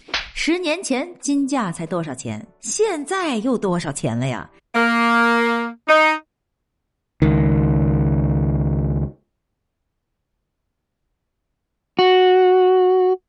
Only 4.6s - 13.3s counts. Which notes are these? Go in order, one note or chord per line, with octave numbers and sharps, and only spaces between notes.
A#3
D#4
C#2 D#3
F#4